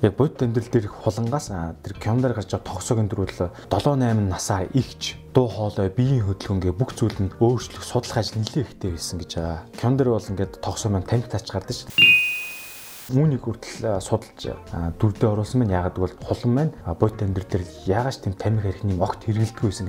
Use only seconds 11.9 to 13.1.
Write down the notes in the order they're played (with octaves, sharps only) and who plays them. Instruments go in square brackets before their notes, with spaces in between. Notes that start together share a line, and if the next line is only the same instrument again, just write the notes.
[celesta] D#7 F7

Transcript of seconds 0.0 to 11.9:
Яг бодит амьдрал дээр хулангаас тэр киноноор гарч байгаа тогсоогийн дөрвөл 7 8 насаа ихч дуу хоолой, биеийн хөдөлгөөнгээ бүх зүйлэнд өөрчлөх судлах ажил нэлээд ихтэй байсан гэж байгаа. Кён дээр бол ингээд тогсоо маань тамхи тач гардаг ш.